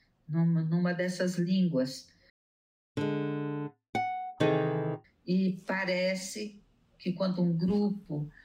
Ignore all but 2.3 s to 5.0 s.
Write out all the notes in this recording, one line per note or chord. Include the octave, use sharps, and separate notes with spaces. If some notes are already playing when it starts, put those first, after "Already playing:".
D3 G#3
F#5
C3 D#3 E3 D#4 G#4 A4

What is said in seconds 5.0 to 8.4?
E parece que quando um grupo